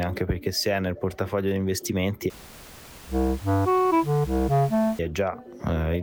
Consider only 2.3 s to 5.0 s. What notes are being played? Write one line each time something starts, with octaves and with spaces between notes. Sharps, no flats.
C2
G2
F#4
E4
D3
C2
C#3
A3